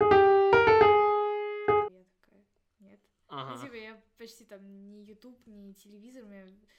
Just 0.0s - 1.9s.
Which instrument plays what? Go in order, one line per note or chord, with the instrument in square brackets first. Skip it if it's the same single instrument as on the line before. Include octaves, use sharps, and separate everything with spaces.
[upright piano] G#4
G4
A#4
A4
G#4
G#4